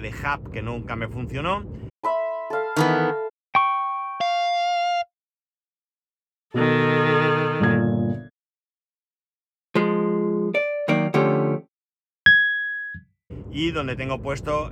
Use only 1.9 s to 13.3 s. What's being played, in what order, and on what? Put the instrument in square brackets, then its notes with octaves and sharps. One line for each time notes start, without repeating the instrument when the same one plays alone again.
[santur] E5 B5 C6
A4 F5
[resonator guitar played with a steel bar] D#3 E3 B3
[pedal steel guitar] G5 C#6
[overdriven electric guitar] F5
[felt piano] B2 [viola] D#3 A4
[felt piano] G1 A#2 G#6
[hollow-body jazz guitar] F3 G#3
D5
D#3 F#3 A#3 D#4 D5
D3 F3 A3 C#4 G4
[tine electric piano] G#6